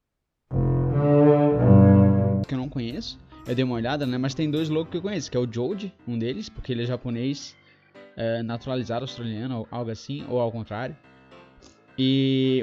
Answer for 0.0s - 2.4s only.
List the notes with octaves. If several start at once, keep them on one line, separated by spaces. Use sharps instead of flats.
F1
D3
B1 G2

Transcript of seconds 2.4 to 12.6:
que eu não conheço, eu dei uma olhada, né? Mas tem dois loucos que eu conheço, que é o Jode, um deles, porque ele é japonês, é, naturalizado australiano, algo assim, ou ao contrário. E